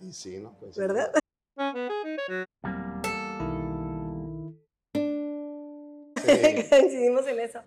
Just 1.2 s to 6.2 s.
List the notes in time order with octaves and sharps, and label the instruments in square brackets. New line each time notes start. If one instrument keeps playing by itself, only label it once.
[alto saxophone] C#4
B3
G#4
D#4
C#5
F#3
[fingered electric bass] D#1 F#3 C4 [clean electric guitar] E2 G3 A#3
[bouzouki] A4
[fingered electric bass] B1 [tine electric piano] D#3 E4
[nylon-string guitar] D4